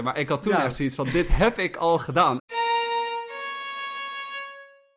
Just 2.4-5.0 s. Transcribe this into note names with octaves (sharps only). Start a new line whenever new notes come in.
A#4 A#5
C#5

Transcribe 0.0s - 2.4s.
Maar ik had toen echt zoiets van, dit heb ik al gedaan.